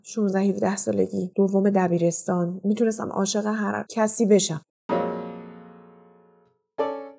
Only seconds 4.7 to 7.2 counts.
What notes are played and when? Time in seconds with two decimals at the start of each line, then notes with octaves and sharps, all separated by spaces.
4.89 F2 A#2 F#3 G#3 A#3
6.78 C#4 A4 D5